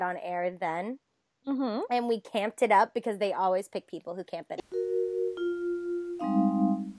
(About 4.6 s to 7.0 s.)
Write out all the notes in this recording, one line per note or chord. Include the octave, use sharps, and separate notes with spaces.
F#4 A#4
F4
G3 G#3 C4 D#4 F5